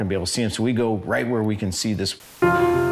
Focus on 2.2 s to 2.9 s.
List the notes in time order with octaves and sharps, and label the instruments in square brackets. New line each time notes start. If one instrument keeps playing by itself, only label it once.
[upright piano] F2 [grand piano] F4
[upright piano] C3